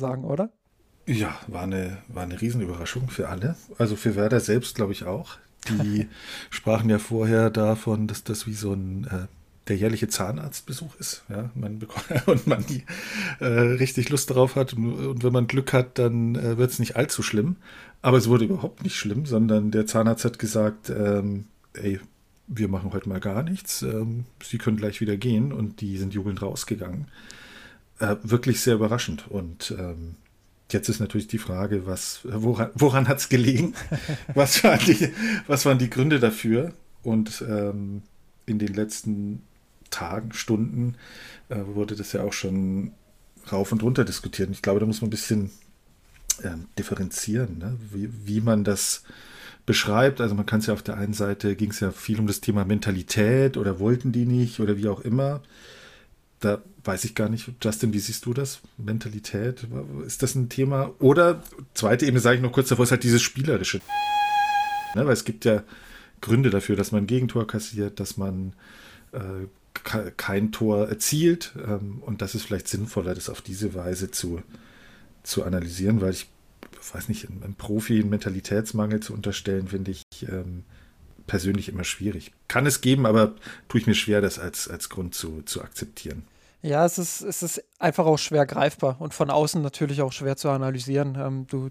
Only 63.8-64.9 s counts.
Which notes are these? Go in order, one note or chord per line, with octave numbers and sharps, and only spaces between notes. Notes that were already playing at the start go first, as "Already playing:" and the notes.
G#5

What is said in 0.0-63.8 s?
sagen, oder? Ja, war eine, war eine Riesenüberraschung für alle. Also für Werder selbst, glaube ich, auch. Die sprachen ja vorher davon, dass das wie so ein äh, der jährliche Zahnarztbesuch ist, ja, man und man die äh, richtig Lust darauf hat. Und wenn man Glück hat, dann äh, wird es nicht allzu schlimm. Aber es wurde überhaupt nicht schlimm, sondern der Zahnarzt hat gesagt, ähm, ey, wir machen heute mal gar nichts, ähm, Sie können gleich wieder gehen. Und die sind jubelnd rausgegangen. Äh, wirklich sehr überraschend. Und ähm, Jetzt ist natürlich die Frage, was, woran, woran hat es gelegen? was, waren die, was waren die Gründe dafür? Und ähm, in den letzten Tagen, Stunden äh, wurde das ja auch schon rauf und runter diskutiert. Und ich glaube, da muss man ein bisschen äh, differenzieren, ne? wie, wie man das beschreibt. Also man kann es ja auf der einen Seite, ging es ja viel um das Thema Mentalität oder wollten die nicht oder wie auch immer. Da weiß ich gar nicht, Justin, wie siehst du das? Mentalität, ist das ein Thema? Oder zweite Ebene sage ich noch kurz davor, ist halt dieses Spielerische,